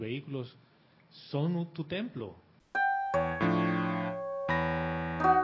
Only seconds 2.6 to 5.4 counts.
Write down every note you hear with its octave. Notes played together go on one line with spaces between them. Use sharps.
G5
E2 C#5
A2 F3 D4
E2 B5 A#6
D#4 F#4